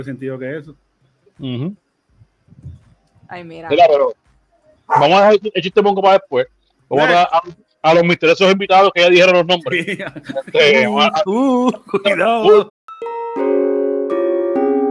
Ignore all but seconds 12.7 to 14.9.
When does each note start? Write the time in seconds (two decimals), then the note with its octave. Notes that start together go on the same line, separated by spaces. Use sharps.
12.88 E6
13.02 A#4 A#5
13.36 C#4 F#4 G#4 C5 C#5
14.10 E4 F4 G4 C#5 D6
14.55 C4 C#4 G#4 G5